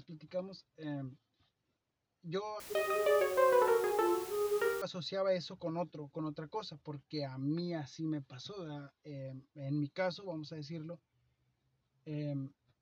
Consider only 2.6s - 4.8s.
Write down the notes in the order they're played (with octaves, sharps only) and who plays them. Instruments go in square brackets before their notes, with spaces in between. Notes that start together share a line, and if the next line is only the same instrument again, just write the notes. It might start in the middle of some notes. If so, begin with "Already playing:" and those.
[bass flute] G#4
[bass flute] G4 [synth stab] D#5
[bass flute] G4
[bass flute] G#4 [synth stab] D#5
[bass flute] G#4 [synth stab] D5
[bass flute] F#4 [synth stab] C#5
[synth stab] C5
B4
A4
A#4
G#4
[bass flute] F4 [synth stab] A4
[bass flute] F#4
G#4
G#4
[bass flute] G4 [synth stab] A#4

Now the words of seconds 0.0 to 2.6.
platicamos, eh, yo